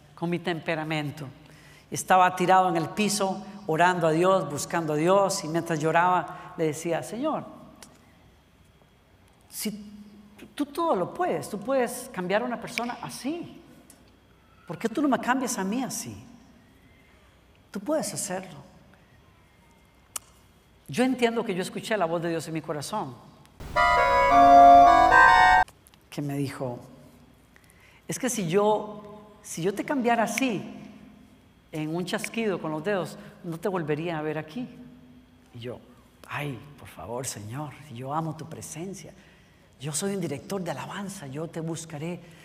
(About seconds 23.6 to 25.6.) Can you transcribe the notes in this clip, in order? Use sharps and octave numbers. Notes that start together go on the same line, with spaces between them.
D5 D#5 F5 B5
B4 C#5
A#3 C#4 D6
E4 D5 F#5
B4 C5 A5 A#5
F#5 A5 A#5